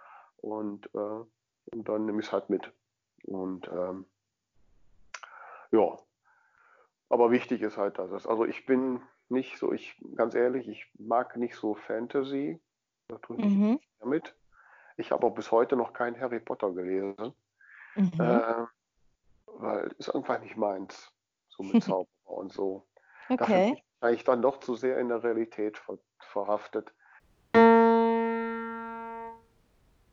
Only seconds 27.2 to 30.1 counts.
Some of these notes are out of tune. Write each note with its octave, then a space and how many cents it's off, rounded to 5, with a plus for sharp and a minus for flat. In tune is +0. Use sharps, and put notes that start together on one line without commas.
A#3 -35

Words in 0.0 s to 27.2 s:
und, äh, und dann nehme ich es halt mit. Und ähm, ja, aber wichtig ist halt, dass es, also ich bin nicht so, ich, ganz ehrlich, ich mag nicht so Fantasy. Da tue ich mhm. nicht damit. Ich habe auch bis heute noch keinen Harry Potter gelesen. Mhm. Äh, weil ist einfach nicht meins. So mit Zauberer und so. Okay. Da bin ich eigentlich dann doch zu sehr in der Realität ver verhaftet.